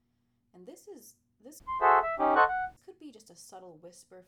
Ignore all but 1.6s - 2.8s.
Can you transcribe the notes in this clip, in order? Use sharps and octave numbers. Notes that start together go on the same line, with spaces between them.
C6
F#4 G#4 A4 C5 E5
E5
C#4 D#4 G4
A4 C5 D#5 F#5 C#6 F#6
F#5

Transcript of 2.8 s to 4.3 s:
could be just a subtle whisper